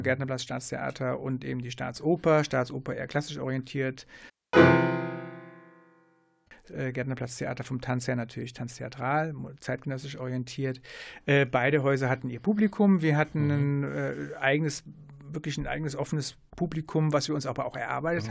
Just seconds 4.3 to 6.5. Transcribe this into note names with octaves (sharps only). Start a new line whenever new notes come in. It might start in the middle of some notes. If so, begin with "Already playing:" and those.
C3 E3 F3 G#4 B4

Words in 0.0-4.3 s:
Gärtnerplatz Staatstheater und eben die Staatsoper. Staatsoper eher klassisch orientiert,